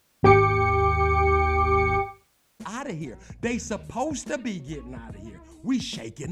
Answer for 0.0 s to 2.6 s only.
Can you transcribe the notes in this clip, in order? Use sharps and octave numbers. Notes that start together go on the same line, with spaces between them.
G#1 D#2 G4 G5 D6 C#7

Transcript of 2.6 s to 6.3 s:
out of here. They supposed to be getting out of here. We shaking